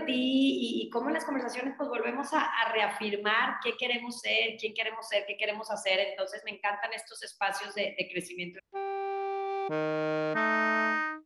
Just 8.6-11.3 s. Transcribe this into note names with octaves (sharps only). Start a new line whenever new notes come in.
G4
D#3
A3 D#4